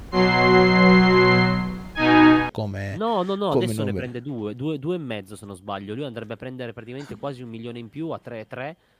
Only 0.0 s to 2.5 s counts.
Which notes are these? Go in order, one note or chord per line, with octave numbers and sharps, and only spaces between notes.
B2 F#3 C6 C7
B2 D#4 G#5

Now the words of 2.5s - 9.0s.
come. No, no, no, adesso numero. ne prende due, due, due, e mezzo se non sbaglio. Lui andrebbe a prendere praticamente quasi un milione in più a 3-3